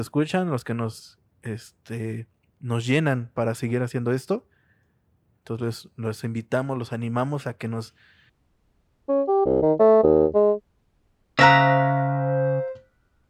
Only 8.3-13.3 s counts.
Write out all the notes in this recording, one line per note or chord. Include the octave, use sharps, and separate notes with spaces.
C#4
G4
C2
D#3
A3
D#2
G#3
C#3 C5 E5 F5 A#5 F#6 A#6 B6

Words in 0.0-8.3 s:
escuchan, los que nos, este, nos llenan para seguir haciendo esto. Entonces los invitamos, los animamos a que nos